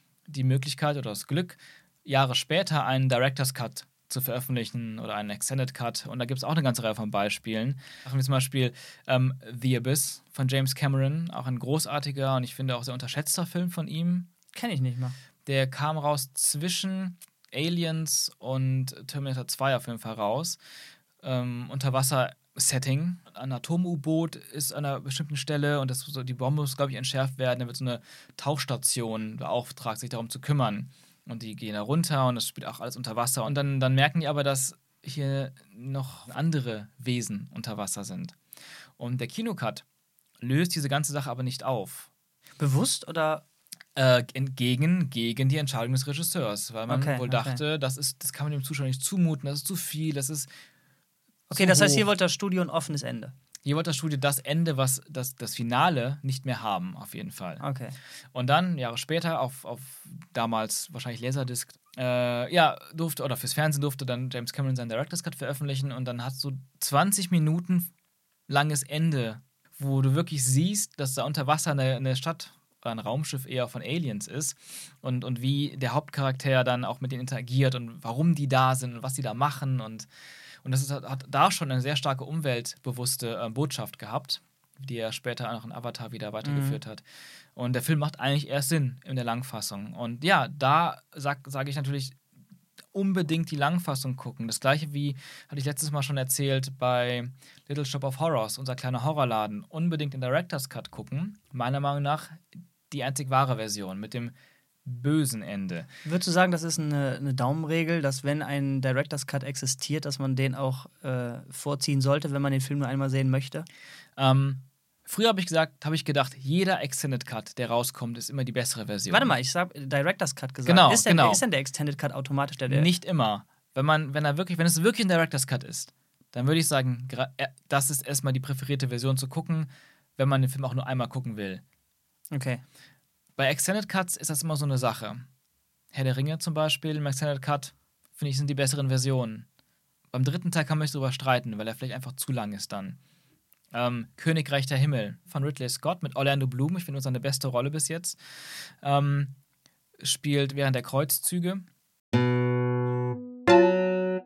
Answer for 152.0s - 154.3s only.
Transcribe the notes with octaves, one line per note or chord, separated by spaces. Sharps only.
B2
F#3 F4 A5